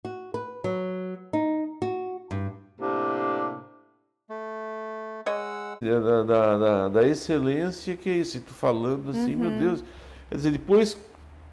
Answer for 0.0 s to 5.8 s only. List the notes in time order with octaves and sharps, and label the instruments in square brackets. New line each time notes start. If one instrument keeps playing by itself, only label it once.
[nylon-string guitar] F#4
B4
F#3
D#4
F#4
G2
[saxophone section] A2 C3 A#3 D4
[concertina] A3
[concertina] G#3 F#5 E6 [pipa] C#5 D#5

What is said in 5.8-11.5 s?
da, da, da, da excelência que é isso, e tu falando assim, uhum. meu Deus. Quer dizer, depois,